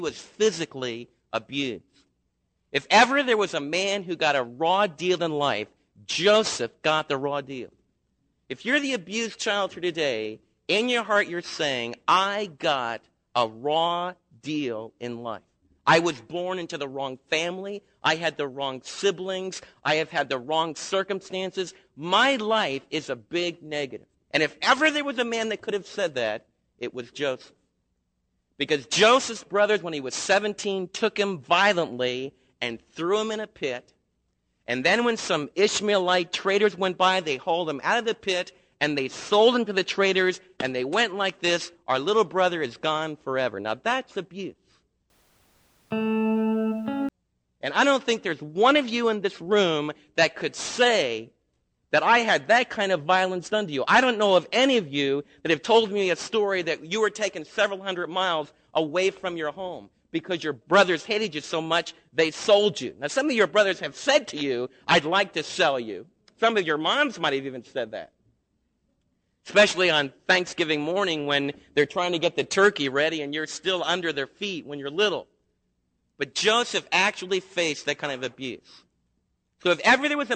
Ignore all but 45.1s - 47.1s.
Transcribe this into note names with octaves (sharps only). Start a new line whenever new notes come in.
A3
C#4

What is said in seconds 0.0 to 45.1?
was physically abused. If ever there was a man who got a raw deal in life, Joseph got the raw deal. If you're the abused child here today, in your heart you're saying, I got a raw deal in life. I was born into the wrong family. I had the wrong siblings. I have had the wrong circumstances. My life is a big negative. And if ever there was a man that could have said that, it was Joseph. Because Joseph's brothers, when he was 17, took him violently and threw him in a pit and then when some Ishmaelite traders went by, they hauled him out of the pit and they sold him to the traders and they went like this, our little brother is gone forever. Now that's abuse.